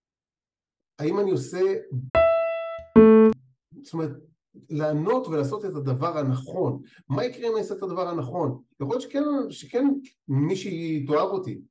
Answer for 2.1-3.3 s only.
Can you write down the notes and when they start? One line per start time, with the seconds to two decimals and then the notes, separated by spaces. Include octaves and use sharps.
2.15 E5
2.96 A3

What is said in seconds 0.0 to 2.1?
האם אני עושה,